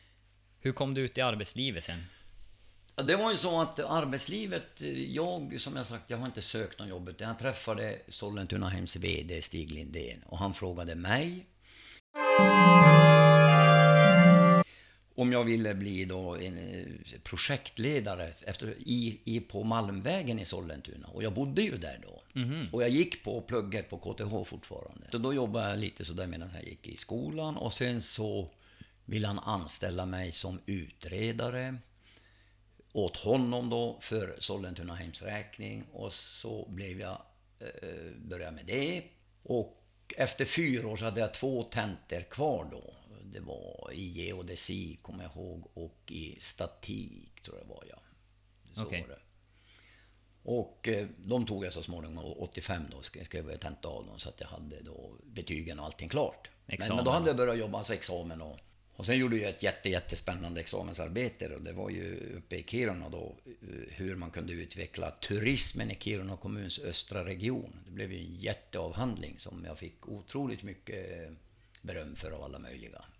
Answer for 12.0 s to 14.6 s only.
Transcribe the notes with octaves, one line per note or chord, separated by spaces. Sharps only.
D4 G#4 C5
G3
F3
D#3 F4 G#4 D5
C4 G4 D5 F5
G3
F3 D4 G4 D5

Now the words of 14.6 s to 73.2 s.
om jag ville bli då en eh, projektledare efter, i, i, på Malmvägen i Sollentuna. Och jag bodde ju där då. Och jag gick på plugget på KTH fortfarande. Så då jobbade jag lite sådär medan jag gick i skolan. Och sen så ville han anställa mig som utredare åt honom då för Sollentunahems räkning och så blev jag, eh, började med det. Och efter fyra år så hade jag två tentor kvar då. Det var i geodesi, kommer jag ihåg, och i statik, tror jag var jag. Så Okej. var det. Och eh, de tog jag så småningom, och 85 då skrev jag tenta av dem så att jag hade då betygen och allting klart. Men, Examen. men då hade jag börjat jobba, alltså examen och och sen gjorde jag ett jätte, jättespännande examensarbete och det var ju uppe i Kiruna då eh, hur man kunde utveckla turismen i Kiruna kommuns östra region. Det blev ju en jätteavhandling som jag fick otroligt mycket beröm för av alla möjliga.